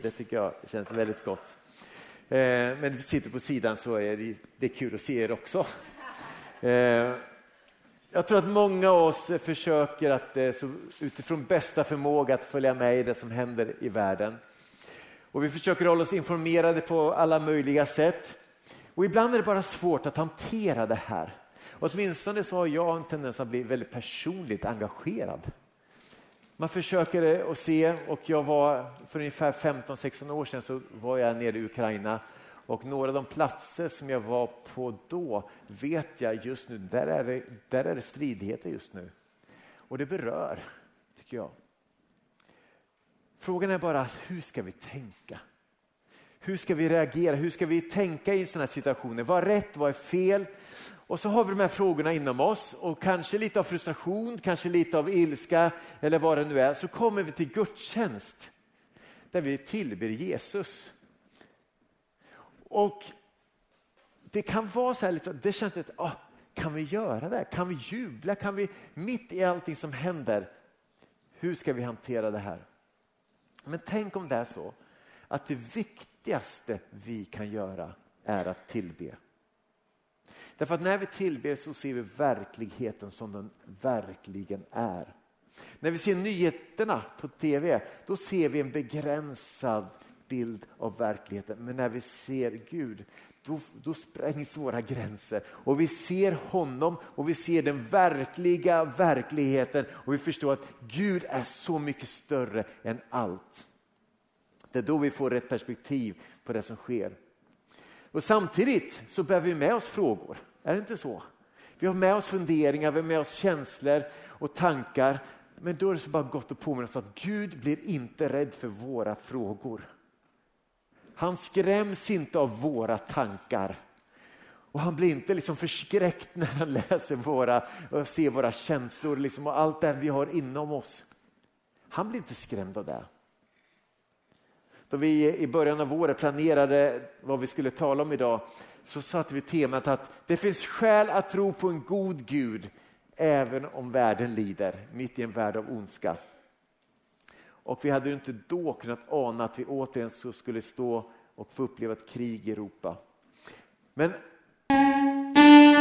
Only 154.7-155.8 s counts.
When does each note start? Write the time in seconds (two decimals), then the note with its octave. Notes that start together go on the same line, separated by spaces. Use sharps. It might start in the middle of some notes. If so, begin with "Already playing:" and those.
Already playing: C#4
155.35 D4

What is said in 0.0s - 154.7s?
Det tycker jag känns väldigt gott. Eh, men vi sitter på sidan så är det, det är kul att se er också. Eh, jag tror att många av oss försöker att eh, så utifrån bästa förmåga att följa med i det som händer i världen. Och vi försöker hålla oss informerade på alla möjliga sätt. Och ibland är det bara svårt att hantera det här. Åtminstone så har jag en tendens att bli väldigt personligt engagerad. Man försöker att se och jag var för ungefär 15-16 år sedan så var jag nere i Ukraina och några av de platser som jag var på då vet jag just nu, där är det, där är det stridigheter just nu. Och det berör, tycker jag. Frågan är bara hur ska vi tänka? Hur ska vi reagera? Hur ska vi tänka i sådana här situationer? Vad är rätt? Vad är fel? Och så har vi de här frågorna inom oss och kanske lite av frustration, kanske lite av ilska eller vad det nu är. Så kommer vi till gudstjänst där vi tillber Jesus. Och det kan vara så här lite, det känns lite, oh, kan vi göra det? Kan vi jubla? Kan vi mitt i allting som händer? Hur ska vi hantera det här? Men tänk om det är så att det viktigaste vi kan göra är att tillbe. Därför att när vi tillber så ser vi verkligheten som den verkligen är. När vi ser nyheterna på tv, då ser vi en begränsad bild av verkligheten. Men när vi ser Gud, då, då sprängs våra gränser och vi ser honom och vi ser den verkliga verkligheten och vi förstår att Gud är så mycket större än allt. Det är då vi får rätt perspektiv på det som sker. Och samtidigt så bär vi med oss frågor, är det inte så? Vi har med oss funderingar, vi har med oss känslor och tankar. Men då är det så bara gott att påminna oss att Gud blir inte rädd för våra frågor. Han skräms inte av våra tankar. Och han blir inte liksom förskräckt när han läser våra och ser våra känslor liksom och allt det vi har inom oss. Han blir inte skrämd av det. Då vi i början av året planerade vad vi skulle tala om idag så satte vi temat att det finns skäl att tro på en god Gud även om världen lider, mitt i en värld av ondska. Och vi hade inte då kunnat ana att vi återigen så skulle stå och få uppleva ett krig i Europa. Men